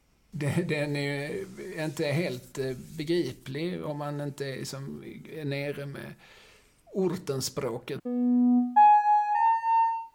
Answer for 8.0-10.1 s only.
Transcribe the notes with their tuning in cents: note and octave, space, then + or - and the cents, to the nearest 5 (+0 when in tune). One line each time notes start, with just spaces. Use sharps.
B3 -10
G#5 +15
A#5 -45